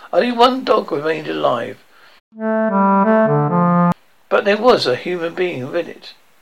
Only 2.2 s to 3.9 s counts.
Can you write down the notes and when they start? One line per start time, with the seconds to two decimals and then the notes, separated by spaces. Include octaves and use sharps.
2.35 A3
2.70 G3
3.04 A3
3.28 D3
3.50 F3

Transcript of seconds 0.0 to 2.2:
Only one dog remained alive,